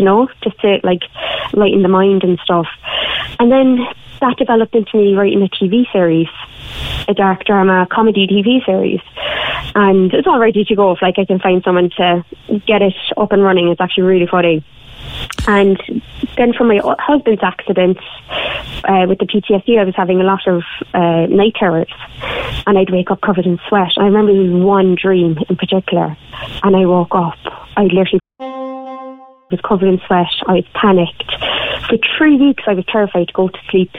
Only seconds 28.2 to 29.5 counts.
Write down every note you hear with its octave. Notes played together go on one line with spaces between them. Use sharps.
C4
C4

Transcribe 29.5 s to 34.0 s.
was covered in sweat. I was panicked. For three weeks, I was terrified to go to sleep